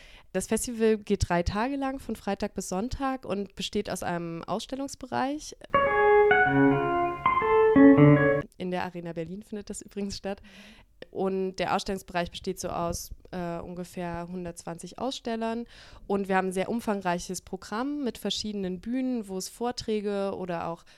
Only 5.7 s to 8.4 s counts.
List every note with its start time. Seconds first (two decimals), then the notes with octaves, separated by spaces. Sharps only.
5.74 C#5
5.87 G#4
6.31 F#5
6.46 C#3
6.71 F4
7.26 C6
7.42 A4
7.76 C#4
7.98 D3
8.16 C#5